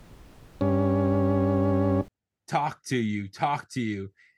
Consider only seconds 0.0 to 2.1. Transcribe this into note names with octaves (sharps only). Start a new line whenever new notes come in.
G2 C#4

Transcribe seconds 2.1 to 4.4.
talk to you, talk to you.